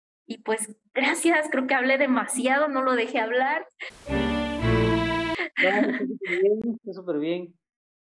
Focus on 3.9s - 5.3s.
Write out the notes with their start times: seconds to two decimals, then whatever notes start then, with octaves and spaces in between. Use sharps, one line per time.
4.08 C#2 C#3 G3 A#3 D4
4.61 A#1 A#2 A3 E4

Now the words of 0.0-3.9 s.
Y pues gracias, creo que hablé demasiado, no lo dejé hablar.